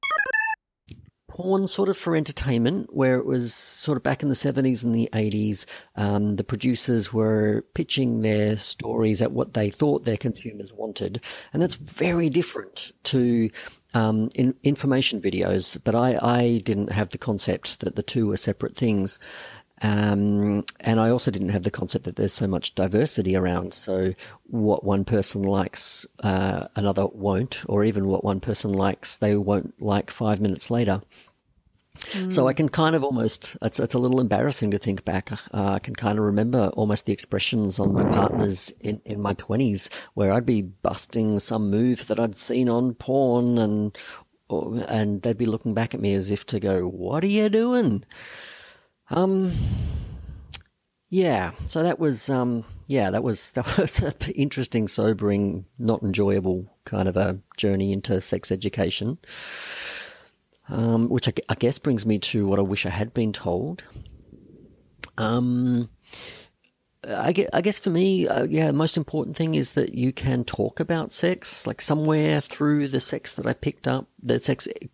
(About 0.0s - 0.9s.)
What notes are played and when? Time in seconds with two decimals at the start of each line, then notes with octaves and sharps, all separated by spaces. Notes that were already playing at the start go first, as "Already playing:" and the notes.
0.03 C#6
0.11 D#5
0.18 G#5
0.26 C5
0.33 A5